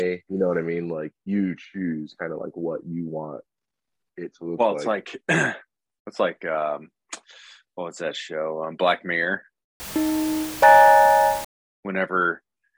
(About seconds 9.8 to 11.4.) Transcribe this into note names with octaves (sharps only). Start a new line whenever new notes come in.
D#4
C#5 D#5 G#5 A#5 F#6 A6